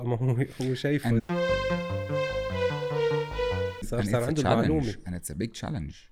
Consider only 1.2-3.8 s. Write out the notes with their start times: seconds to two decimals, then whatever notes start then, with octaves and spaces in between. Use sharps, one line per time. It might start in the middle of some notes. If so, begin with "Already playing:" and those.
1.29 F3 C5
1.49 G1
1.70 F3
1.90 G2
2.09 D3 C5
2.29 G#1
2.50 F#2 B4
2.70 D3
2.90 D3 A#4
3.11 D3
3.31 G#1 B4
3.51 F#2